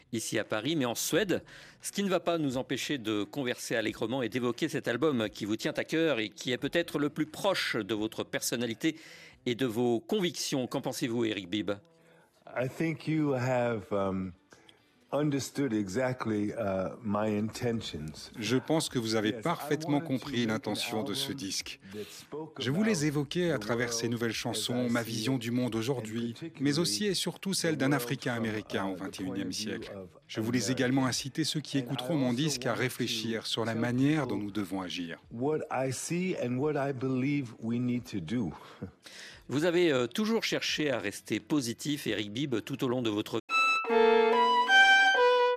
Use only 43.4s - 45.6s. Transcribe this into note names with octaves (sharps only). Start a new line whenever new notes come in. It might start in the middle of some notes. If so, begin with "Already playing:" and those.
E6
A#3 A4
B5
G5 G6
B4